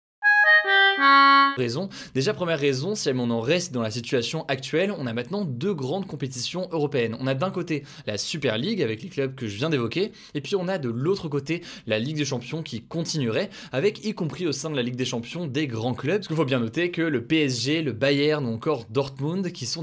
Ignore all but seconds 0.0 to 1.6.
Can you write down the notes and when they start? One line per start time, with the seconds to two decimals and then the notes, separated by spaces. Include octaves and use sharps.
0.24 G#5
0.45 D#5
0.66 G4
1.00 C#4